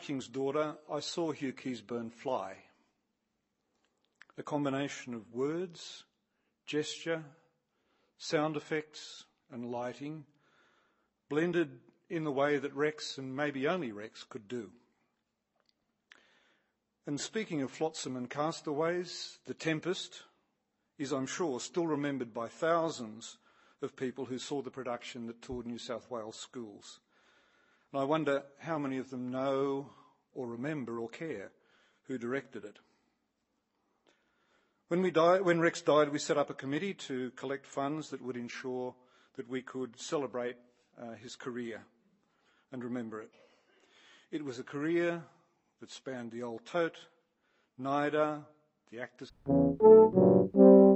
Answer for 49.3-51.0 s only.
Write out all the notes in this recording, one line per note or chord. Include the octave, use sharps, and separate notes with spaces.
E2 C#3
B1 A3 A4
G2 A#2 C#3 F#3
G3 C4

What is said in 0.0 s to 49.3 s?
King's Daughter, I saw Hugh Keays-Byrne fly. A combination of words, gesture, sound effects and lighting– blended in the way that Rex and maybe only Rex could do. And speaking of flotsam and castaways, The Tempest is, I'm sure, still remembered by thousands of people who saw the production that toured New South Wales schools. And I wonder how many of them know or remember or care who directed it. When, we died, when Rex died, we set up a committee to collect funds that would ensure that we could celebrate uh, his career and remember it. It was a career that spanned the Old Tote, NIDA, the Actors